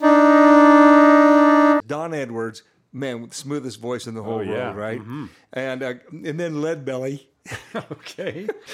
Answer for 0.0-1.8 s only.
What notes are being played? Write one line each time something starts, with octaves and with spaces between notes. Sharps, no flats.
D4 D#4